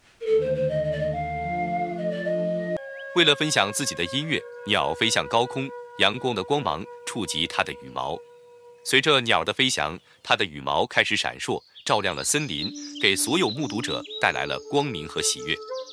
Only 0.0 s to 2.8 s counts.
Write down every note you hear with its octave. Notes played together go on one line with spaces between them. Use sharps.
A#4
D#2 D3 A3 A4
C5
C5
D#5
D#5
D5
D#5
F5
F3 A3 D4
D#5
D5
D#5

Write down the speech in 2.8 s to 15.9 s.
为了分享自己的音乐，鸟飞向高空，阳光的光芒触及它的羽毛。随着鸟的飞翔，它的羽毛开始闪烁，照亮了森林，给所有目睹者带来了光明和喜悦。